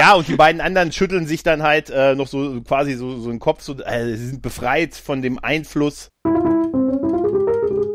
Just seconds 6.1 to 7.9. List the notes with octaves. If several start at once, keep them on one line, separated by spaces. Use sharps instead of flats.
E4
F4
E4
C4
C#4
E4
F4
G#4
G4
A#4
G#4
G4
G#4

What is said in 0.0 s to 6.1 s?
Ja. und die beiden anderen schütteln sich dann halt äh, noch so quasi so, so den Kopf, so, äh, sie sind befreit von dem Einfluss.